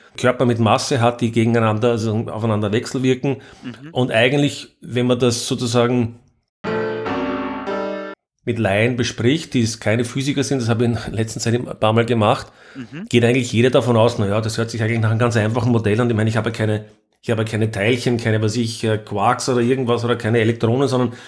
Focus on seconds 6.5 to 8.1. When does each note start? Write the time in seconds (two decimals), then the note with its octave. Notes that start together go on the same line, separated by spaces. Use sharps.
6.64 A#1 F3 A3
7.05 G#1 C#2 F#4 A#4 D5 A5
7.67 G3 D#4 A4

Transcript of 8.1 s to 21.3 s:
mit Laien bespricht, die keine Physiker sind, das habe ich in der letzten Zeit ein paar Mal gemacht, mhm. geht eigentlich jeder davon aus, naja, das hört sich eigentlich nach einem ganz einfachen Modell an. Ich meine, ich habe keine, ich habe keine Teilchen, keine, was ich, äh, Quarks oder irgendwas oder keine Elektronen, sondern